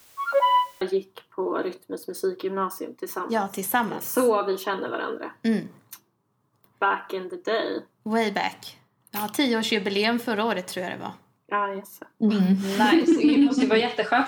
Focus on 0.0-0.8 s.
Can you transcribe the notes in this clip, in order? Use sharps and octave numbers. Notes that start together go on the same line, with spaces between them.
C#6
F6
C#5
B5